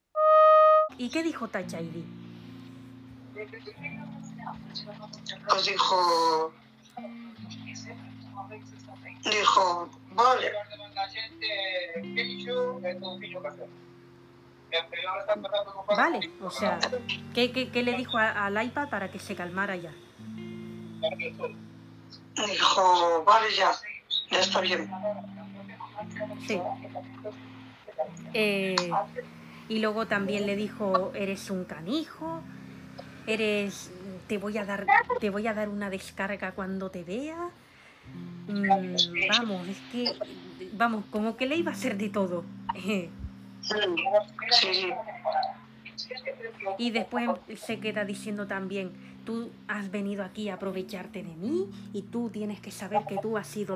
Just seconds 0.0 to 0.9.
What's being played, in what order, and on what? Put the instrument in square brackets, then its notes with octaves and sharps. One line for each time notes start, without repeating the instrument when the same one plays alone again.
[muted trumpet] D#5